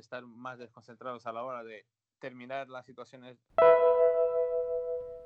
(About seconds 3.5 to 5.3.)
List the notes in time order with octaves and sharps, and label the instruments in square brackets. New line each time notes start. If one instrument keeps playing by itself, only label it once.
[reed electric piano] B4 E5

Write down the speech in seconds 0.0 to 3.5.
estar más desconcentrados a la hora de terminar las situaciones,